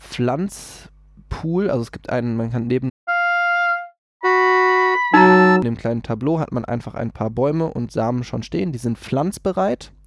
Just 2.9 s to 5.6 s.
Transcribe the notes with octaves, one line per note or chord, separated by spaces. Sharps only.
F5
F#4 B5
F#3 D#4 A5 A#5 E6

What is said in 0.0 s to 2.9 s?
Pflanzpool, also es gibt einen, man kann neben